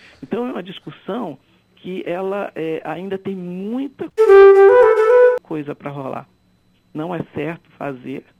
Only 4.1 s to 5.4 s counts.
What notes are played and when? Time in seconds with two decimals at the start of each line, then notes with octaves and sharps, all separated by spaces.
4.18 A4
4.28 G4
4.55 G4
4.69 B4
4.83 A4
4.96 A4
5.10 B4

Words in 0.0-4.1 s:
Então é uma discussão que ela é, ainda tem muita